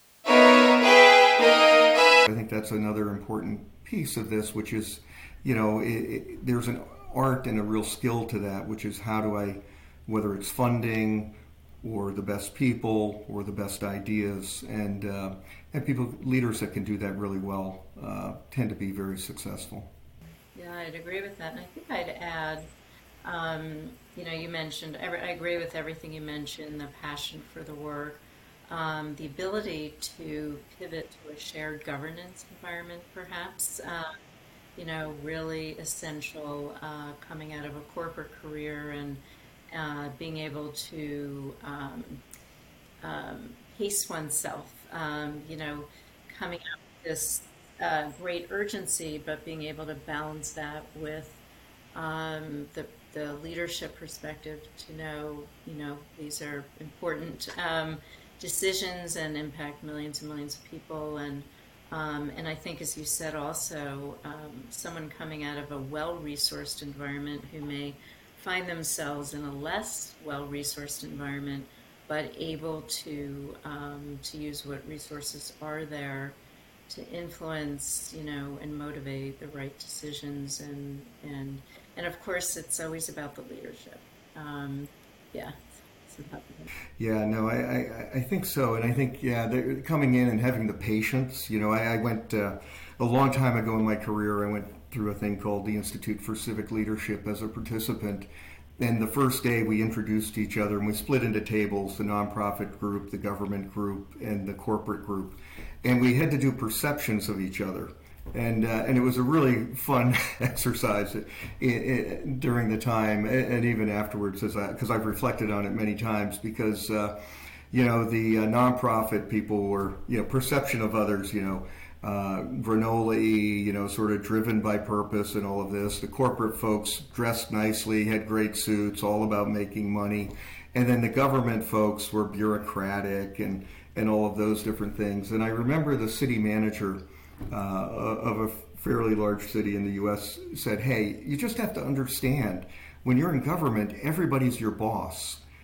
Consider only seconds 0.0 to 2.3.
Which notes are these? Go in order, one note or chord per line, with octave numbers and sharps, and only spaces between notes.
B3 D#4 A#4 C#5 E5
G#4 B4 E5 G5
A#3 D#4 A#4 D#5
B4 E5 G#5